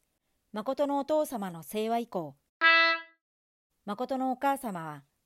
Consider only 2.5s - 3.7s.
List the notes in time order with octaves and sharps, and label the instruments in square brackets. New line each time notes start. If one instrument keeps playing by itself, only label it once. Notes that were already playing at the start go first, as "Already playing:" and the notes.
[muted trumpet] E4